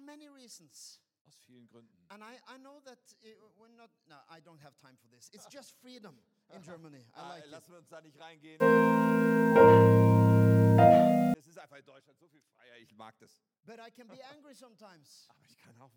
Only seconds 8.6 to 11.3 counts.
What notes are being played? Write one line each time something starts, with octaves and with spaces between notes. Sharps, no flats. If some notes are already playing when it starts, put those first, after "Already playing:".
Already playing: E3 A3 C4 A#4 C5
A2 F3 G#3 C4 A#4 C5
E3 G3 B3 D#5 F5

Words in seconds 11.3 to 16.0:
Es ist einfach in Deutschland so viel freier. Ich mag das. But I can be angry sometimes. Aber ich kann auch